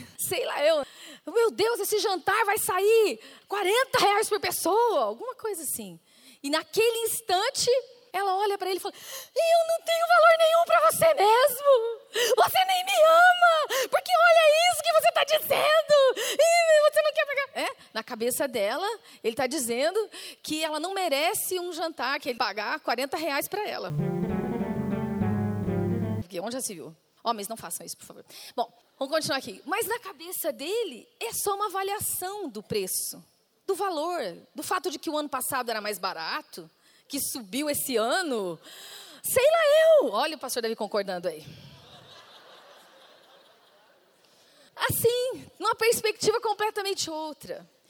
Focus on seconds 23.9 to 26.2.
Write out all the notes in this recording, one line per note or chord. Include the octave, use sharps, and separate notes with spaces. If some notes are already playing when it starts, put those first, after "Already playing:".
Already playing: D3
F3 G3
A3
F2 F#3 G#3
B3
A#3
G3 A3
C#3
G3 A3
G#2 F#3 G#3
G#3
G#2 F3 G3
A#3
A3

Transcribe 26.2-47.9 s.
Porque onde já se viu? Homens, não façam isso, por favor. Bom, vamos continuar aqui. Mas na cabeça dele, é só uma avaliação do preço, do valor, do fato de que o ano passado era mais barato, que subiu esse ano. Sei lá eu. Olha o pastor Davi concordando aí. Assim, numa perspectiva completamente outra.